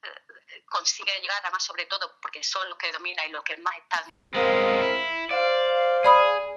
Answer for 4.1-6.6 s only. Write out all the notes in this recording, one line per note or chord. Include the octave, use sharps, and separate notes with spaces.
G#3 B3 C4 A#4 F5
E4
C5 D5 F5
G#4 D5 B5 D#6